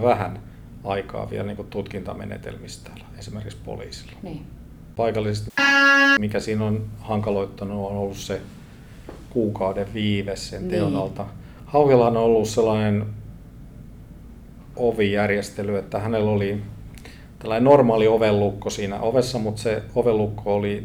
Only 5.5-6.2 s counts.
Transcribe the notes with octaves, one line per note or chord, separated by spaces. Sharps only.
C#4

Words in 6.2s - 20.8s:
mikä siinä on hankaloittanut on ollut se kuukauden viive sen Niin. teon alta. Hauhilla on ollut sellainen ovijärjestely, että hänellä oli tällainen normaali ovenlukko siinä ovessa, mutta se ovenlukko oli